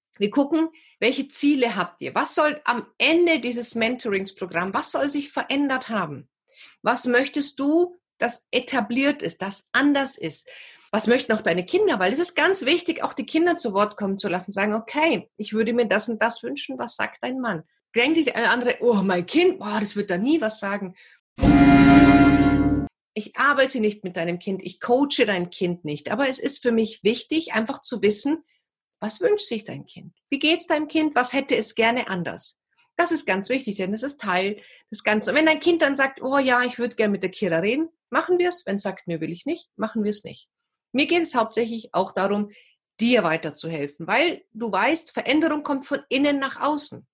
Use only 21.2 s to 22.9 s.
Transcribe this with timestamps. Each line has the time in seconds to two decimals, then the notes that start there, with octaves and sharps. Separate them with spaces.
21.42 E1 A#1 C#3 G3 D4 F4
21.95 D1 D4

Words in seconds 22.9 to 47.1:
Ich arbeite nicht mit deinem Kind, ich coache dein Kind nicht. Aber es ist für mich wichtig, einfach zu wissen, was wünscht sich dein Kind? Wie geht's deinem Kind? Was hätte es gerne anders? Das ist ganz wichtig, denn das ist Teil des Ganzen. Und wenn dein Kind dann sagt, oh ja, ich würde gerne mit der Kira reden, machen wir es. Wenn es sagt, nö, will ich nicht, machen wir es nicht. Mir geht es hauptsächlich auch darum, dir weiterzuhelfen, weil du weißt, Veränderung kommt von innen nach außen.